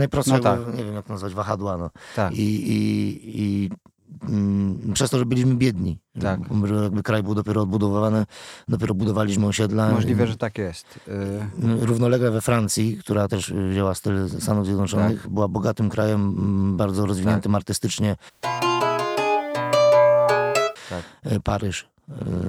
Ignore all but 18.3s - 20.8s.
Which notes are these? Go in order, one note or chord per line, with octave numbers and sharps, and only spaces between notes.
B2 F4
F4
G#3 E4
F4
D4 G#4
B2
D5
B2
G#3
E5